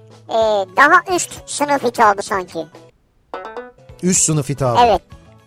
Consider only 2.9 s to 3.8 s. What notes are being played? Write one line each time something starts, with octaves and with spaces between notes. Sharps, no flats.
F#3
A3
B3